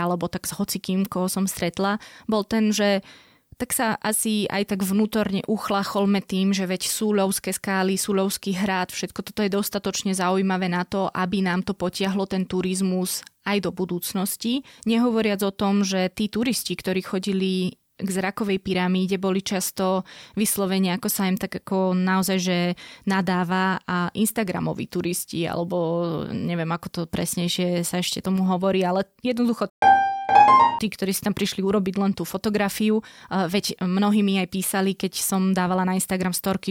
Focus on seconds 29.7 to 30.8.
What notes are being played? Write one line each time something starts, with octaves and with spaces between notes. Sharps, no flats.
G5
G5
G#5
C6
A#5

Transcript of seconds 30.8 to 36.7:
tí, ktorí si tam prišli urobiť len tú fotografiu, veď mnohí mi aj písali, keď som dávala na Instagram storky,